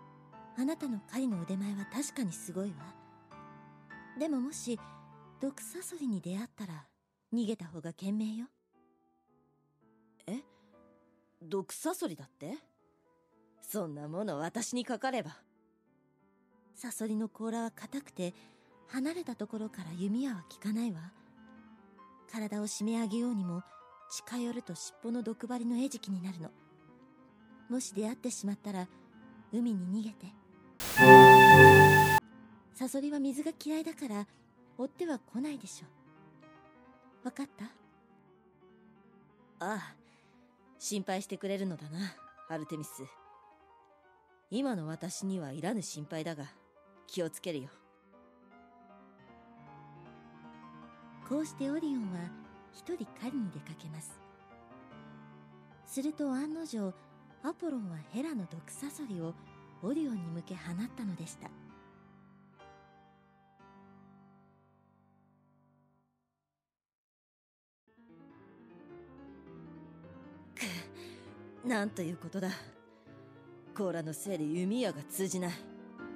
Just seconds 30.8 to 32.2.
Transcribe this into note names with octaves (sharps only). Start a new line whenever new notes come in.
C3 G3 C4 A5
G2 D3 G3 C4